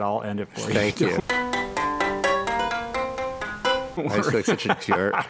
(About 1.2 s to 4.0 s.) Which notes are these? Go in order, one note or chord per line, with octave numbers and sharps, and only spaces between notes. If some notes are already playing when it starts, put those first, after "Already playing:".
B3
G3
D3
G3
G3 C#5
A#3
B4
A#3
C4
C4
G#3
C4 B4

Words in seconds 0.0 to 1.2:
I'll end it for you. Thank you.